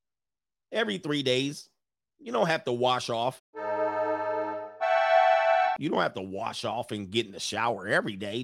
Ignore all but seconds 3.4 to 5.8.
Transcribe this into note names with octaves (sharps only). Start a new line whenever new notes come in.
G#2 D#4 A4
E5 F#5 G5 A5 C#6 E6